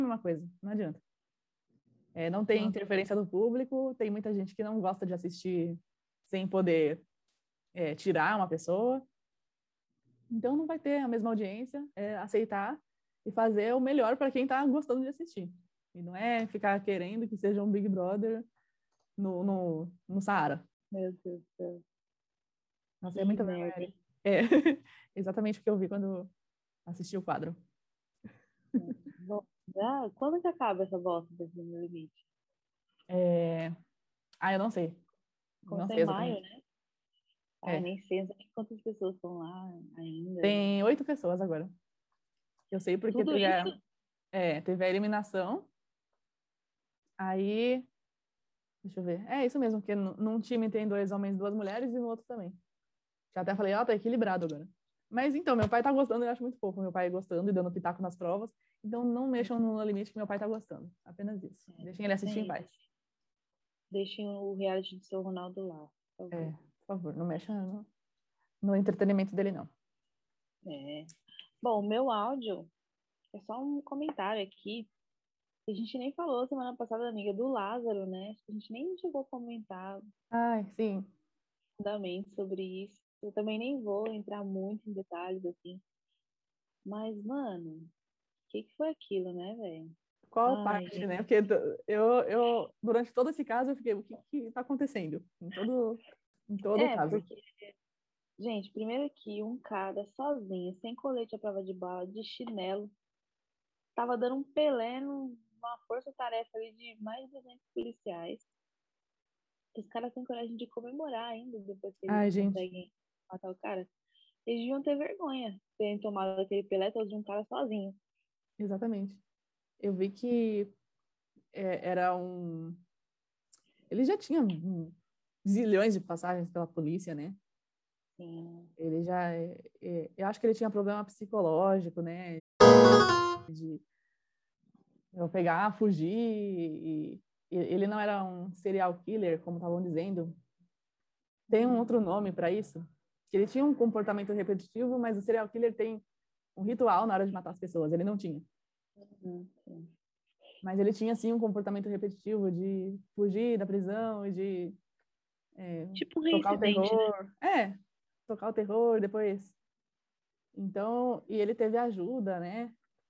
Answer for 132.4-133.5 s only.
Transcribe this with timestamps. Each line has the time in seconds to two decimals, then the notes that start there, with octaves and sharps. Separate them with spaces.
132.61 A#2 G#3 B3 D#4 G#4
132.85 F#4
132.92 G#4
133.00 F#4
133.09 F4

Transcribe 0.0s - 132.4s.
mesma coisa, não adianta. É, não tem interferência do público, tem muita gente que não gosta de assistir sem poder é, tirar uma pessoa. Então, não vai ter a mesma audiência, é aceitar e fazer o melhor para quem está gostando de assistir. E não é ficar querendo que seja um Big Brother no, no, no Saara. Meu Deus do céu. Nossa, é muita merda. É, exatamente o que eu vi quando assisti o quadro. Bom, já, quando que acaba essa bosta desse No Limite? É... Ah, eu não sei. Começa não sei em maio, né? Ah, é. nem sei quantas pessoas estão lá ainda. Tem oito pessoas agora. Eu sei porque Tudo teve, isso? a, é, teve a eliminação Aí, deixa eu ver. É isso mesmo, porque num time tem dois homens e duas mulheres e no outro também. Já até falei, ó, oh, tá equilibrado agora. Mas então, meu pai tá gostando, eu acho muito fofo meu pai gostando e dando pitaco nas provas. Então não mexam no limite que meu pai tá gostando. Apenas isso. É, Deixem ele assistir em paz. Deixem o reality do seu Ronaldo lá. Por é, por favor, não mexa no, no entretenimento dele, não. É. Bom, meu áudio é só um comentário aqui a gente nem falou semana passada, amiga, do Lázaro, né? A gente nem chegou a comentar. Ai, sim. Fundamente sobre isso. Eu também nem vou entrar muito em detalhes, assim. Mas, mano, o que, que foi aquilo, né, velho? Qual Ai, parte, gente. né? Porque eu, eu, durante todo esse caso, eu fiquei, o que que tá acontecendo? Em todo, em todo é, caso. Porque, gente, primeiro que um cara sozinho, sem colete à prova de bala, de chinelo, tava dando um pelé no uma força-tarefa ali de mais de 200 policiais. Os caras têm coragem de comemorar ainda depois que eles Ai, conseguem gente. matar o cara. Eles deviam ter vergonha de terem tomado aquele pelé de um cara sozinho. Exatamente. Eu vi que é, era um. Ele já tinha zilhões de passagens pela polícia, né? Sim. Ele já. É, é, eu acho que ele tinha problema psicológico, né?